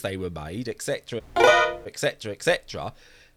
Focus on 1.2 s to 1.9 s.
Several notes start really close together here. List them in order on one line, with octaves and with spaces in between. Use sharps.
F4 A#4 B4 D#5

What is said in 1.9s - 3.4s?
etc., etc.